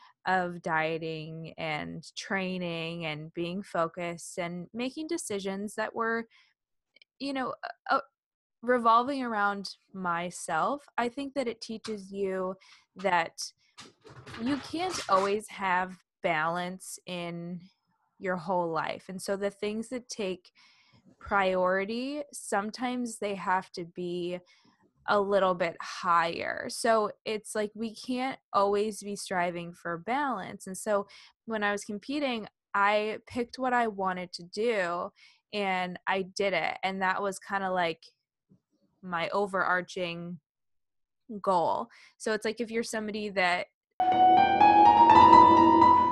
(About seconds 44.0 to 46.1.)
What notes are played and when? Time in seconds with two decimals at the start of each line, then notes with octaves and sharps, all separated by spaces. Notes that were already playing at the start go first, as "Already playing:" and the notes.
Already playing: F#5
44.12 F#5
44.37 G5
44.60 G#5
44.85 A#5
44.97 A#5
45.10 A5
45.15 B5
45.21 A#5
45.33 B5
45.57 A#5
45.81 B5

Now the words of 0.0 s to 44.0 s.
of dieting and training and being focused and making decisions that were you know revolving around myself i think that it teaches you that you can't always have balance in your whole life. And so the things that take priority sometimes they have to be a little bit higher. So it's like we can't always be striving for balance. And so when I was competing, I picked what I wanted to do and I did it. And that was kind of like my overarching goal. So it's like if you're somebody that